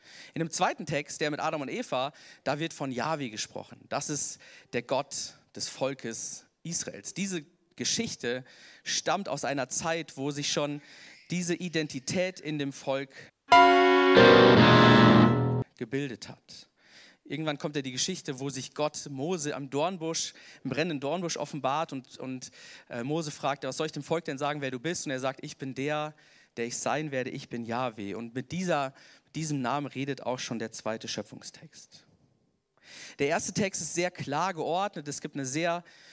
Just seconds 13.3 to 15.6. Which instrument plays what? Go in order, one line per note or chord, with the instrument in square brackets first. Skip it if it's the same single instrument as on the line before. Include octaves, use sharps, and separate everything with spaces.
[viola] C#4 F#4 [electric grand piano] F5 B5
[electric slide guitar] B2 G3 [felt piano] A#4 C5
[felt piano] E1 [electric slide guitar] A#2 G#3 [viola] D4 E5